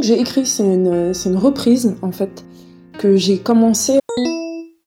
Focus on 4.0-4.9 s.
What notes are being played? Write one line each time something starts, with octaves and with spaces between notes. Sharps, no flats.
A#4
B3
E4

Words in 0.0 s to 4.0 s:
que j'ai écrit, c'est une, c'est une reprise en fait que j'ai commencé